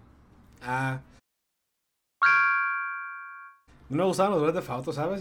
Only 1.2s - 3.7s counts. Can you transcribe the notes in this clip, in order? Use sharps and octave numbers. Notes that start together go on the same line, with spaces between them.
C#6 F6 G6 G#6 D7